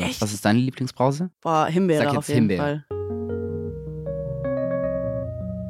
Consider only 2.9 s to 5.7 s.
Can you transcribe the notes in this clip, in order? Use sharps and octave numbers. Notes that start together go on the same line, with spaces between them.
F#2 G#4
A#3
F#2 A#4
D#3
C2
D#3
C2 C#5
C3
C4 C#5
D#5
F3
C#5
C2 D#5
A#2
F2
F#3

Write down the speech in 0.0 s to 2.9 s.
Echt? Was ist deine Lieblingsbrause? Boah, Himbeere Sag auf jetzt jeden Himbeer. Fall.